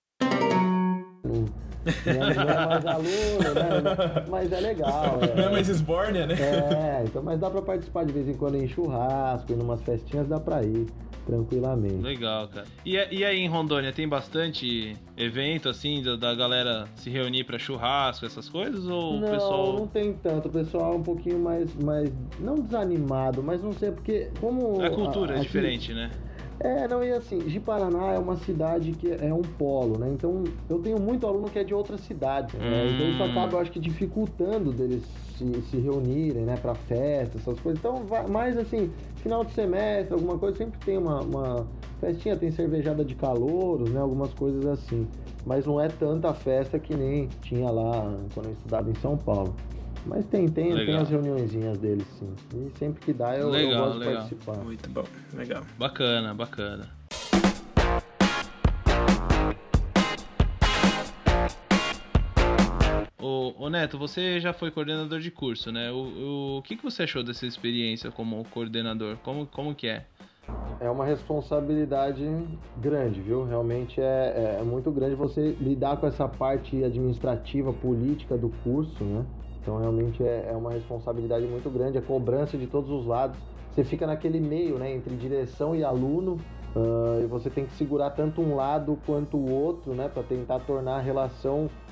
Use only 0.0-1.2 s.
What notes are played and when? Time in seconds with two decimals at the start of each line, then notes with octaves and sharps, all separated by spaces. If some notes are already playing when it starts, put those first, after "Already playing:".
0.21 C4
0.31 G3
0.41 A#4
0.51 F#3